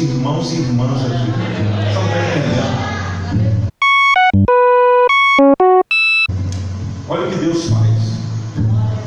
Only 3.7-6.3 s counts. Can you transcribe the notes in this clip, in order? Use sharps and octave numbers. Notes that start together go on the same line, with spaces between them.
C#6
F#5
G2
B4
C#6
C#4
F#4
E6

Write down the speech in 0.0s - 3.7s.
irmãos e irmãs aqui. Você não está entendendo?